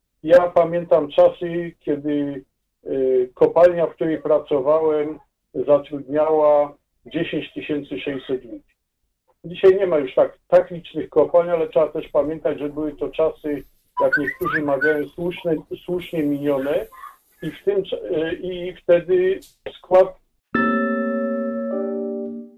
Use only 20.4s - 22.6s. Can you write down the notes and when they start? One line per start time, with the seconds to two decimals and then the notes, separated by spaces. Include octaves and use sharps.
20.55 A3 A#3 C4 G4 C#5 E6 A6
21.71 D4 G4 D5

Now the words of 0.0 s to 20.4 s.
ja pamiętam czasy, kiedy kopalnia, w której pracowałem, zatrudniała 10 600 ludzi. Dzisiaj nie ma już tak, tak licznych kopalń, ale trzeba też pamiętać, że były to czasy, jak niektórzy mawiają, słuszne, słusznie minione i, w tym, e, i wtedy w skład